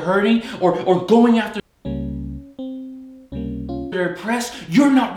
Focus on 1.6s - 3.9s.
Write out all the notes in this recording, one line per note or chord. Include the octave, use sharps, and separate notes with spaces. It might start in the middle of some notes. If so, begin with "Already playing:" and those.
C#2 C#3 G3 A#3 C#4
C4
C#2 C3 G3 A#3 C#4
C#4 F4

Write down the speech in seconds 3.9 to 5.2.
the oppressed, you're not